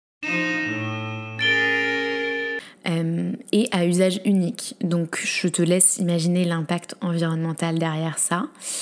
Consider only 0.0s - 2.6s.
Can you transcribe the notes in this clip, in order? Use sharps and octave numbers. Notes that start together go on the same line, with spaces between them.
F3 D#4 E7
A2
C#4 G#4 A#4 A6 D7 G7